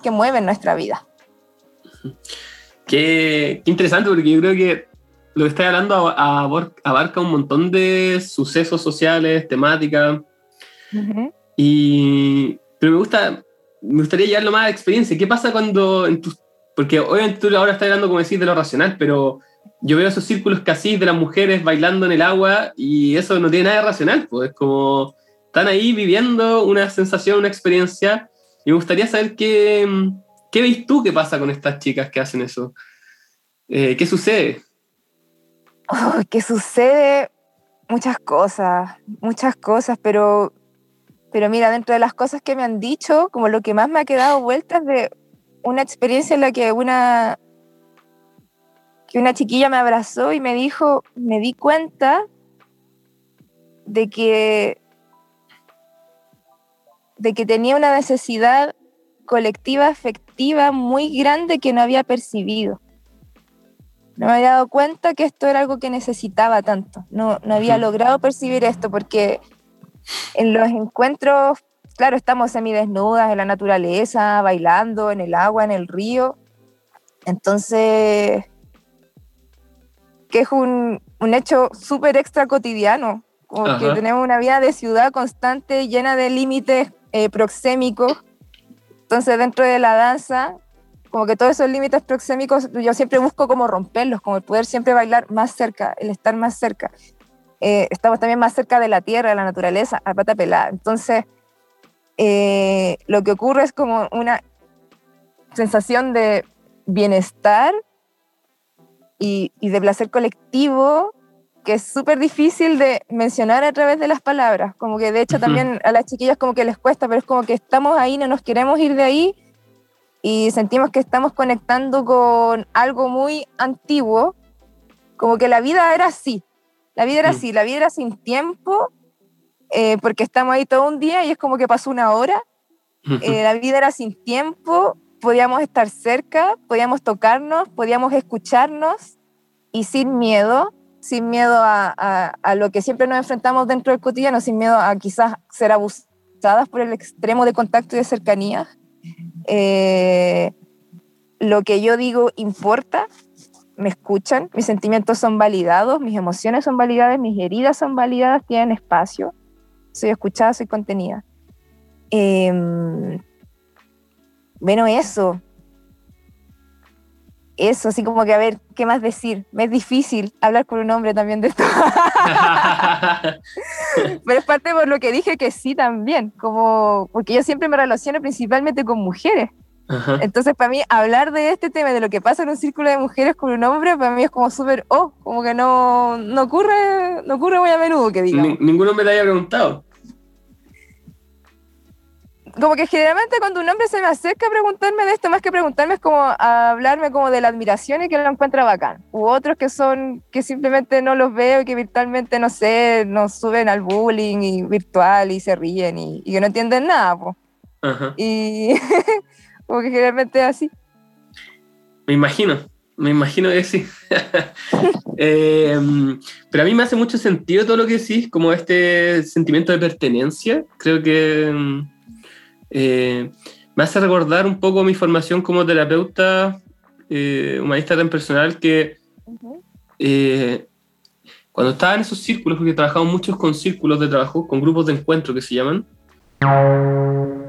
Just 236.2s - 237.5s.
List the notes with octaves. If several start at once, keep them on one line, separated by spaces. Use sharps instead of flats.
C#3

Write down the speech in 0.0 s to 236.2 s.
que mueven nuestra vida. Qué, interesante, porque yo creo que lo que estás hablando abarca un montón de sucesos sociales, temáticas. y, pero me gusta, me gustaría llevarlo más a experiencia. ¿Qué pasa cuando en tus, porque obviamente tú ahora estás hablando, como decir, de lo racional, pero yo veo esos círculos casi de las mujeres bailando en el agua y eso no tiene nada de racional, pues es como están ahí viviendo una sensación, una experiencia. Me gustaría saber qué, qué veis tú que pasa con estas chicas que hacen eso. Eh, ¿Qué sucede? Oh, ¿Qué sucede? Muchas cosas, muchas cosas, pero, pero mira, dentro de las cosas que me han dicho, como lo que más me ha quedado vuelta es de una experiencia en la que una, que una chiquilla me abrazó y me dijo, me di cuenta de que, de que tenía una necesidad colectiva afectiva muy grande que no había percibido. No me había dado cuenta que esto era algo que necesitaba tanto. No, no había logrado percibir esto porque en los encuentros, claro, estamos semidesnudas en la naturaleza, bailando en el agua, en el río. Entonces, que es un, un hecho súper extra cotidiano, como que tenemos una vida de ciudad constante, llena de límites eh, proxémicos. Entonces, dentro de la danza, como que todos esos límites proxémicos, yo siempre busco como romperlos, como el poder siempre bailar más cerca, el estar más cerca. Eh, estamos también más cerca de la tierra, de la naturaleza, a pata pelada. Entonces, eh, lo que ocurre es como una sensación de bienestar y, de placer colectivo que es súper difícil de mencionar a través de las palabras, como que de hecho también a las chiquillas como que les cuesta, pero es como que estamos ahí, no nos queremos ir de ahí y sentimos que estamos conectando con algo muy antiguo, como que la vida era así, la vida era mm. así, la vida era sin tiempo, eh, porque estamos ahí todo un día y es como que pasó una hora, eh, la vida era sin tiempo podíamos estar cerca, podíamos tocarnos, podíamos escucharnos y sin miedo, sin miedo a, lo que siempre nos enfrentamos dentro del cotidiano, sin miedo a quizás ser abusadas por el extremo de contacto y de cercanía. Eh, lo que yo digo importa, me escuchan, mis sentimientos son validados, mis emociones son validadas, mis heridas son validadas, tienen espacio, soy escuchada, soy contenida. Em, bueno, eso. Eso, así como que a ver, ¿qué más decir? Me es difícil hablar con un hombre también de esto. Pero es parte por lo que dije que sí también, como porque yo siempre me relaciono principalmente con mujeres. Entonces, para mí, hablar de este tema, de lo que pasa en un círculo de mujeres con un hombre, para mí es como súper, oh, como que no, no, ocurre, no ocurre muy a menudo que diga. ninguno me lo haya preguntado. Como que generalmente cuando un hombre se me acerca a preguntarme de esto, más que preguntarme es como a hablarme como de la admiración y que lo encuentra bacán. U otros que son, que simplemente no los veo y que virtualmente, no sé, nos suben al bullying y virtual y se ríen y, que no entienden nada, pues. Y Como que generalmente es así. Me imagino, me imagino que sí. Em, pero a mí me hace mucho sentido todo lo que decís, como este sentimiento de pertenencia. Creo que em, eh, me hace recordar un poco mi formación como terapeuta eh, humanista tan personal que eh, cuando estaba en esos círculos, porque trabajamos muchos con círculos de trabajo, con grupos de encuentro que se llaman,